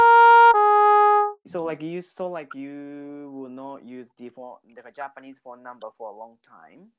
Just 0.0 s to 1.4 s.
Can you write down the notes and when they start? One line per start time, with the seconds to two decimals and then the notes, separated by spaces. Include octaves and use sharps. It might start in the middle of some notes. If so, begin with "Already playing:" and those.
Already playing: A#4
0.54 G#4